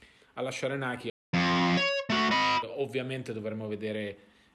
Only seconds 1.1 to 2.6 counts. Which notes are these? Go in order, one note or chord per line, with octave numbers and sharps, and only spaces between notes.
F2
C#5
A3 F#4
D#5 B5